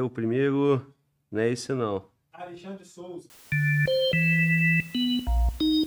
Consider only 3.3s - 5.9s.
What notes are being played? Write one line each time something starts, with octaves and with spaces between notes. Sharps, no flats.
D3
C5
E3
B3
A#1
D#4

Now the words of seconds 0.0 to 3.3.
O primeiro. Não é esse, não. Alexandre Souza.